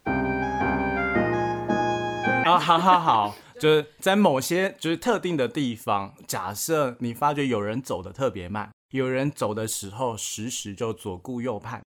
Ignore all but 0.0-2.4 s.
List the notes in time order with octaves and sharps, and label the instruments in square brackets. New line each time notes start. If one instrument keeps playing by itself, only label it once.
[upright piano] C#2 C3 G3 [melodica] G5
[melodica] G5
G#5
[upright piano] C#2 C3 G3 [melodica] G5
[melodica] G5
F5
[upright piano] A#2 F3 G#3 D#4 [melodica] D#5
[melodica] G#5
[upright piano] A#2 F3 G#3 D#4 [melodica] G#5
[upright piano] A#2 G#3 C4 [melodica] G5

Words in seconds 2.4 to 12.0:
好好好好，就是在某些就是特定的地方，假设你发觉有人走的特别慢，有人走的时候时时就左顾右盼。